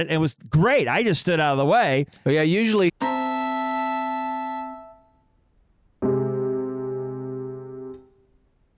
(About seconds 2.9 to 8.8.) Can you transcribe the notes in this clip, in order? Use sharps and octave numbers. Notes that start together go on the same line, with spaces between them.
C4 E5 A5 A#5
C3 G#3